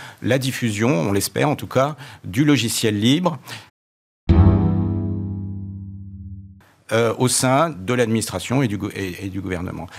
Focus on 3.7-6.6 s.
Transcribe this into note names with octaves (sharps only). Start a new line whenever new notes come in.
E2 G2